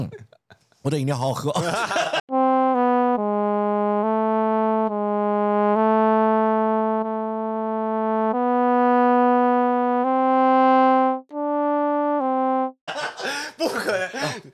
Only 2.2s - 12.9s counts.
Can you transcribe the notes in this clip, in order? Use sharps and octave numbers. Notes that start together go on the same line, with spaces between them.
C4
B3
G#3
A3
G#3
A3
A3
B3
C4
D4
C4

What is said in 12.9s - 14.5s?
不可能！